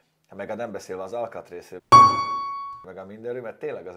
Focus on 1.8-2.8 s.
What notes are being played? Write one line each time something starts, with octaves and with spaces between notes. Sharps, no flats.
C#6